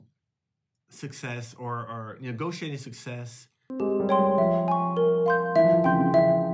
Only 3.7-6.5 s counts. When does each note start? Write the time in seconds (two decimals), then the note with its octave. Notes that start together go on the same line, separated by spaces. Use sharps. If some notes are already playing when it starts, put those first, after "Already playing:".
Already playing: C4
3.80 G#3 G4
4.00 G3
4.09 C#5 G5 C6
4.19 G3
4.38 F3 E5
4.68 G#5 C#6
4.97 A#4
5.26 F5 C6 G6
5.56 E3 E5
5.64 F3
5.74 E3
5.84 C#3 G5 C6 G6
5.92 E3
5.99 C#3
6.14 E3 E5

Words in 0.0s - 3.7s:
success or, or negotiating success